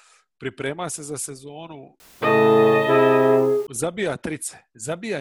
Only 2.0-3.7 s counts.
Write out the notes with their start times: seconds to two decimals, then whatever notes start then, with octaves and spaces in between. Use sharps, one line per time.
2.22 A2 C#3 D#5 A5
2.88 C3 E4 G#4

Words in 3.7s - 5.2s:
zabija trice, zabija